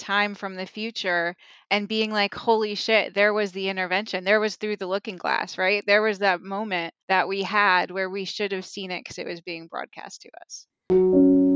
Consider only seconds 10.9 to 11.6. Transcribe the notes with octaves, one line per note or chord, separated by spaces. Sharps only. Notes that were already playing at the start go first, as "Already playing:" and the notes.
Already playing: F#3
C#4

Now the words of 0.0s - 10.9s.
time from the future and being like, holy shit, there was the intervention. There was through the looking glass, right? There was that moment that we had where we should have seen it because it was being broadcast to us.